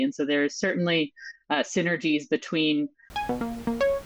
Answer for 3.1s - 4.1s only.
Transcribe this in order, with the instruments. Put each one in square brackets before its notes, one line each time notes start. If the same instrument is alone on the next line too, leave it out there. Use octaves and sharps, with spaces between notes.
[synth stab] G#5
B2
A#3
A#3
C#5